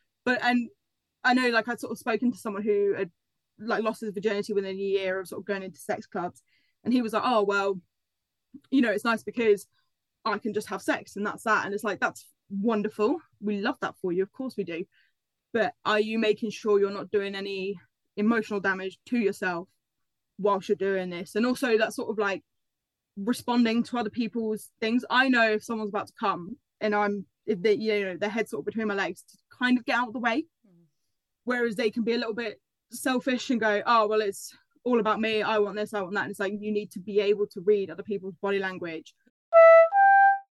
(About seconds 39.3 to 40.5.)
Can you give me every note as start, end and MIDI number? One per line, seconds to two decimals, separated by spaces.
39.55 39.83 76
39.94 40.33 79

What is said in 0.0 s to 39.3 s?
but and I know, like I'd sort of spoken to someone who had like lost his virginity within a year of sort of going into sex clubs, and he was like, "Oh well, you know, it's nice because I can just have sex, and that's that." And it's like that's wonderful. We love that for you, of course we do. But are you making sure you're not doing any emotional damage to yourself whilst you're doing this? And also that sort of like responding to other people's things. I know if someone's about to come and i'm if they you know their head sort of between my legs to kind of get out of the way. Mm. whereas they can be a little bit selfish and go oh well it's all about me. I want this i want that. And it's like you need to be able to read other people's body language